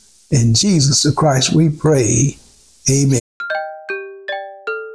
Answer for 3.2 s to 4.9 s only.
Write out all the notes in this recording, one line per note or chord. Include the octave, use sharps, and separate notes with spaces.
F6
D#5 G5 G6
G4 G6
D5 G5 A6
A4 F6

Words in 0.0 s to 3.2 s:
In Jesus the Christ we pray. Amen.